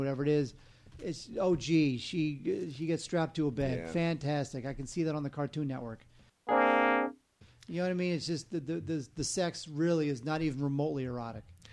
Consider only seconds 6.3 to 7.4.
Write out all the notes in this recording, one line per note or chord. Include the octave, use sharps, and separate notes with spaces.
A#3 C4 D4 G#4